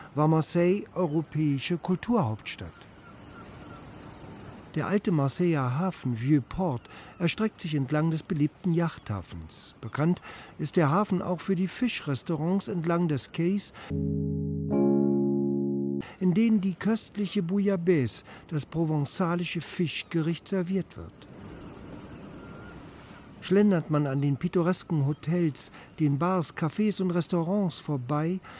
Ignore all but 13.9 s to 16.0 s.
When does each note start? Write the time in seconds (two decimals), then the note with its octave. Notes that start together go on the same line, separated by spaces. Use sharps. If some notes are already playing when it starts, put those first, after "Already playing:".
Already playing: F2 D#3 G#3 C#4 G#4
14.69 C#3 G#3 C#4 F4